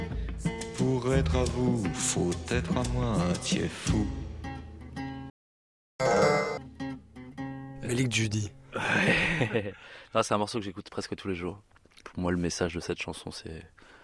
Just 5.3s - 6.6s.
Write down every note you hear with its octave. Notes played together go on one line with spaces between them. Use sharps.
C3
A#2
G2
G#2
D3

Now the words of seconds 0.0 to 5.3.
Pour être à vous, faut être à moitié fou.